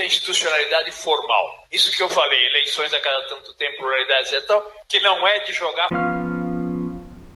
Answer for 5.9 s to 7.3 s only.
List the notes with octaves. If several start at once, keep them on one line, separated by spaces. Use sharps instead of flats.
F3 B3 C#4 F5 F6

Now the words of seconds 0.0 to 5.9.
a institucionalidade formal. Isso que eu falei, eleições a cada tanto tempo, pluralidade e tal, que não é de jogar